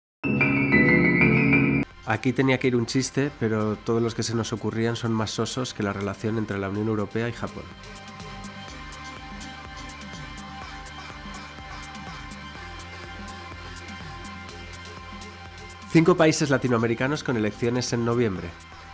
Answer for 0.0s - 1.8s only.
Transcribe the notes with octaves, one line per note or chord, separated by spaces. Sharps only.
C#2 B2 G#3 E7
D7
C#7
D2 C3 F3 G#3 B3 B6
C7
C#7
C#2 C3 E3 A3 D7
D#7
D7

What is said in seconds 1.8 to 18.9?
Aquí tenía que ir un chiste, pero todos los que se nos ocurrían son más sosos que la relación entre la Unión Europea y Japón. Cinco países latinoamericanos con elecciones en noviembre.